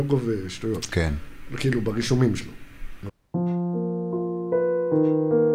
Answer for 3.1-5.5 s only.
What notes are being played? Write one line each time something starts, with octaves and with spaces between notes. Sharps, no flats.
F3
A#3
F4
B4
D#3
A#3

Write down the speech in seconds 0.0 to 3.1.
גובה, שטויות. כן. כאילו ברישומים שלו. לא,